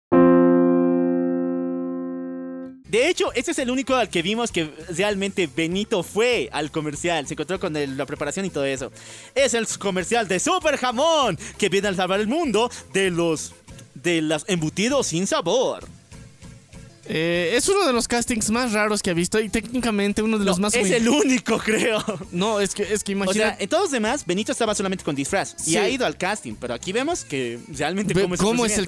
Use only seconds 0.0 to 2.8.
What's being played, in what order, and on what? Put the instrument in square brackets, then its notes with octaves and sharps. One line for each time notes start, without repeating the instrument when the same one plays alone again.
[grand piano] F3 C4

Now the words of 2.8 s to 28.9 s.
De hecho, este es el único al que vimos que realmente Benito fue al comercial. Se encontró con la preparación y todo eso. Es el comercial de Super Jamón, que viene a salvar el mundo de los de los embutidos sin sabor. Eh, es uno de los castings más raros que he visto y técnicamente uno de los No, más... es el único, creo. No, es que, es que O imagina... sea, en todos los demás, Benito estaba solamente con disfraz y Sí. ha ido al casting, pero aquí vemos que realmente Ve cómo es, cómo es el